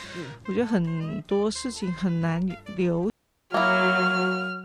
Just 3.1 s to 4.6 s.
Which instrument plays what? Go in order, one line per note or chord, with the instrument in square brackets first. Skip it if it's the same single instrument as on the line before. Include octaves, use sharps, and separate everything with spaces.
[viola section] F#3 [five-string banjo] A#3 E4 [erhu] F6